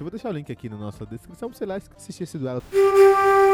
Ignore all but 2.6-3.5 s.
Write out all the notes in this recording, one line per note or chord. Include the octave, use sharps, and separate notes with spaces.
G4
G4